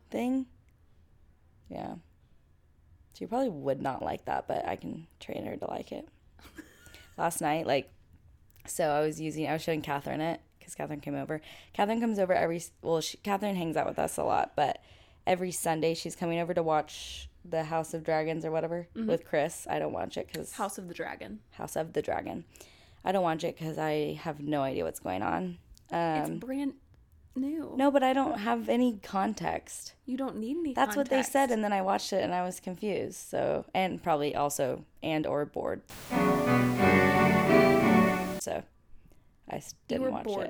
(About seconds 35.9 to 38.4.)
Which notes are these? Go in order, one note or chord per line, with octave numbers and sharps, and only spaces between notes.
E2 C#3 F#3 B3 D4
B2 G3 B3
F#2 C#3 G3 D4 F#4
F#2 D3 F#3 A3
E2 C#3 G3 B3 E4 G4
A2 F#3 A3 D4 F#4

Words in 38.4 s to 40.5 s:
So, I didn't watch bored.